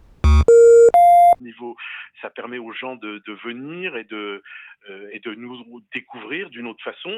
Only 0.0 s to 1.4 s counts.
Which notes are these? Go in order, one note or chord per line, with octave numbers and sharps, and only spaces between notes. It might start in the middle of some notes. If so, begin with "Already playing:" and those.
D2
A#4
F5